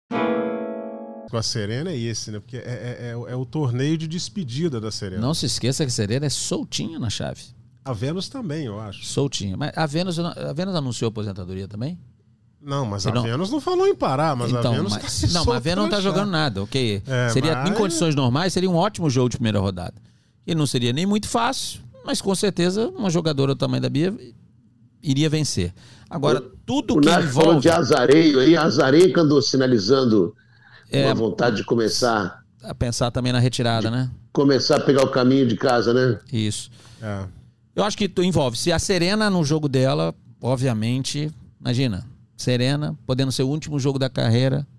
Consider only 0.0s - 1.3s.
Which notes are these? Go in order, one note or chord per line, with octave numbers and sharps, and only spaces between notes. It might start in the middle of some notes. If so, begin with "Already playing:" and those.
A3 A#3 C#4 E4 G#4 B4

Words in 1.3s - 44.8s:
com a Serena é esse, né? Porque é, é, é, é, o torneio de despedida da Serena. Não se esqueça que a Serena é soltinha na chave. A Vênus também, eu acho. Soltinha. Mas a Vênus, a Vênus anunciou aposentadoria também? Não, mas a não... Vênus não falou em parar, mas então, a Vênus mas, tá Não, mas a Vênus não tá jogando nada, ok. É, seria, mas... Em condições normais, seria um ótimo jogo de primeira rodada. E não seria nem muito fácil, mas com certeza uma jogadora do tamanho da Bia iria vencer. Agora, tudo o que Nath envolve... falou de Azareio aí, Azareio que andou sinalizando é, uma vontade de começar... A pensar também na retirada, né? Começar a pegar o caminho de casa, né? Isso. É. Eu acho que envolve. Se a Serena no jogo dela, obviamente, imagina, Serena podendo ser o último jogo da carreira,